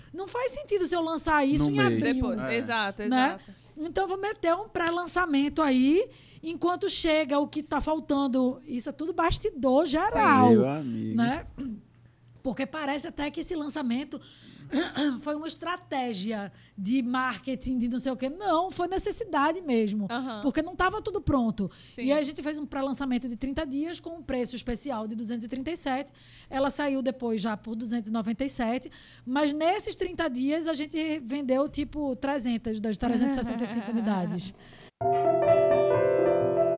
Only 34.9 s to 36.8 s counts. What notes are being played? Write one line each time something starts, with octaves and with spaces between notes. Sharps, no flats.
C3 F5
F3 E5
D5
C3 E5
C3 D5
B4
C3 C5
F3
D5
C3
E5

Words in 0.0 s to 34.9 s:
Não faz sentido se eu lançar isso No em meio. abril Depois. É. Exato, né? exato. Então eu vou meter um pré-lançamento aí, enquanto chega o que tá faltando. Isso é tudo bastidor geral, Meu amigo. né? Porque parece até que esse lançamento foi uma estratégia de marketing, de não sei o quê. Não, foi necessidade mesmo. Aham. Porque não estava tudo pronto. Sim. E aí a gente fez um pré-lançamento de 30 dias com um preço especial de 237. Ela saiu depois já por 297. Mas nesses 30 dias a gente vendeu tipo 300 das 365 unidades.